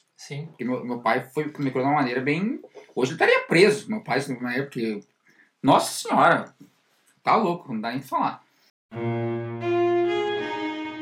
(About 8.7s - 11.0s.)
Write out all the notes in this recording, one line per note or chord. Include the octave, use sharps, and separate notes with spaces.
A#2
F4
G#4
D#4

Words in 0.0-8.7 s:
Sim. Porque meu, meu pai foi me criou de uma maneira bem. Hoje ele estaria preso. Meu pai, na época. Nossa senhora! Tá louco, não dá nem pra falar.